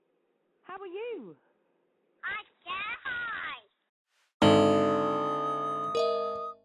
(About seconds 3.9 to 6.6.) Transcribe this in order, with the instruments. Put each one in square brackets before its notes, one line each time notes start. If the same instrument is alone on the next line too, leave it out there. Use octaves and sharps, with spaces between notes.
[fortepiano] G#1 [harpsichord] D3 [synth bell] D#4 [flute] D#6
[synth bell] A#4 D#5 E5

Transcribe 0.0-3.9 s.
How are you? I said hi.